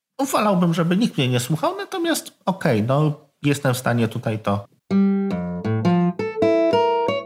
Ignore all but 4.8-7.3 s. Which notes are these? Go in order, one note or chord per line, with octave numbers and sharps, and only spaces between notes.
G3
F2
A2
F3
A4
E4
A#4
C#5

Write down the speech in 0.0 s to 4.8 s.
Wolałbym, żeby nikt mnie nie słuchał, natomiast okej, okay, no jestem w stanie tutaj to,